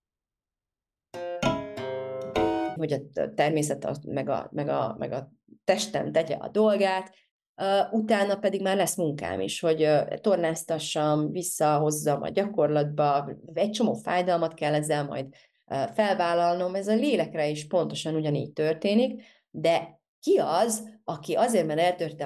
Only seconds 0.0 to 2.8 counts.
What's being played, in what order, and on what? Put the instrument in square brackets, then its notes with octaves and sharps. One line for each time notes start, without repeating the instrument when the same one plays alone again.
[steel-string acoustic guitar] F3
[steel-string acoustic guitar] G#3 [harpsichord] C#4 E4
[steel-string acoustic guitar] G#2 C3
[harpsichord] F2 [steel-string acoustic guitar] D#4 [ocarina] E4 [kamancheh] F#5